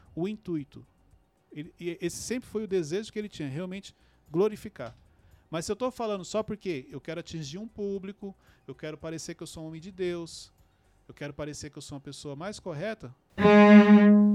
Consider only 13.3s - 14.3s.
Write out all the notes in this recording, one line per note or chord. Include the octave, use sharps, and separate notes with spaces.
G#3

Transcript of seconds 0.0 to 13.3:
o intuito. Ele- esse sempre foi o desejo que ele tinha, realmente glorificar. Mas se eu estou falando só porque eu quero atingir um público, eu quero parecer que eu sou um homem de Deus, eu quero parecer que eu sou uma pessoa mais correta,